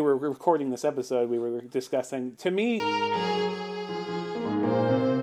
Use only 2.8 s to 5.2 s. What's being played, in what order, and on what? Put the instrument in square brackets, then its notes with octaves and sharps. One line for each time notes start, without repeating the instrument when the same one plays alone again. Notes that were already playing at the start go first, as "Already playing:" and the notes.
Already playing: [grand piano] G#2 G#3 [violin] A#4
[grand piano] F#3 [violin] G#4
[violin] G#4
[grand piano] F3
F3
A#3
G#2 G#3
[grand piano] A#2 A#3 [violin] C5
[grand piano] C3 C4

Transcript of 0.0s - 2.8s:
were recording this episode, we were discussing. To me,